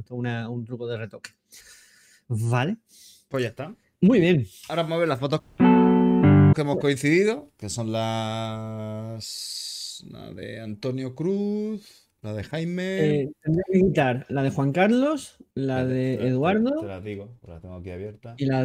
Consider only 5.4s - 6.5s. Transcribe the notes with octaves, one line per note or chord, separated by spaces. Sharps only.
F#3 B3 F#4 A4
G2 D3 G3 D4